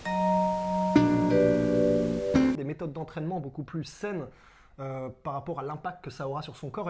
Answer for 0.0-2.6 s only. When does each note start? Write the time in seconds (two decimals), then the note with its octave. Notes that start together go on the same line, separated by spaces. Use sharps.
0.05 F#3 D#5 A#5
0.96 A#1 B2 D4
1.30 G4 B4 D5
2.34 D2 C4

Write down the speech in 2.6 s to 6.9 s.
des méthodes d'entraînement beaucoup plus saines euh, par rapport à l'impact que ça aura sur son corps.